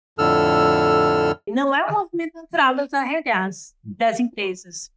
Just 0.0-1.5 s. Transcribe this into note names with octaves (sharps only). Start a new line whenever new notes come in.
F2 A2 D3 A4 E6 F6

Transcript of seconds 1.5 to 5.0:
não é um movimento natural das RHs, das empresas.